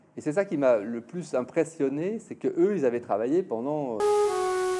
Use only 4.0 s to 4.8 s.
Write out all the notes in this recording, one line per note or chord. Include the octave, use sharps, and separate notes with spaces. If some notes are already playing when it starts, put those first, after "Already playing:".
Already playing: G#4
F#4